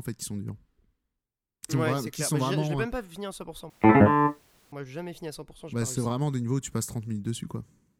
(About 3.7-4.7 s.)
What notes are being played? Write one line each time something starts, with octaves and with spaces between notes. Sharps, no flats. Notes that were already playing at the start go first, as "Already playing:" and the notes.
A2
A3
C#3
G#2
D3